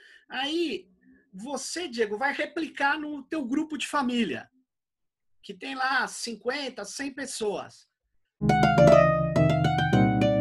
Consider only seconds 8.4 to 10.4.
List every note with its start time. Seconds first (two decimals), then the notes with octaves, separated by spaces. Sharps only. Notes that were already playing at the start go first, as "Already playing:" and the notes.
Already playing: C#2 C3 D#3 G#3
8.49 F#5
8.63 F5
8.77 D2 C#3 E3 D5
8.87 D#5 E5
9.35 F2 C3 D#3 E5
9.49 F5
9.64 F#5
9.78 G5
9.92 C2 A#2 G3 C4 D#4 F#5
10.21 D5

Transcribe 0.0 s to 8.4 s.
Aí você, Diego, vai replicar no teu grupo de família, que tem lá 50, 100 pessoas.